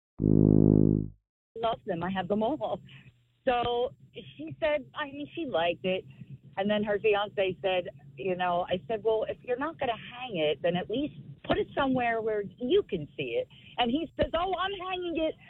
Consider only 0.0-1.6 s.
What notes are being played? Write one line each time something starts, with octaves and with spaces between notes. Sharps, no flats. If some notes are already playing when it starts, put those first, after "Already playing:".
G#1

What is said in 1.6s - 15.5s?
love them. I have them all. So she said, I mean, she liked it. And then her fiance said, you know, I said, well, if you're not going to hang it, then at least put it somewhere where you can see it. And he says, oh, I'm hanging it.